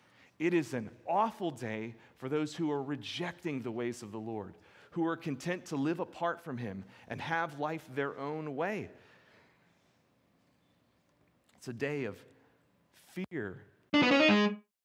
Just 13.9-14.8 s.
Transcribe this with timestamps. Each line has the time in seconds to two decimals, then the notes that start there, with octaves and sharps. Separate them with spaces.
13.94 D4
14.02 B3
14.11 C#4
14.20 D#4
14.28 G#3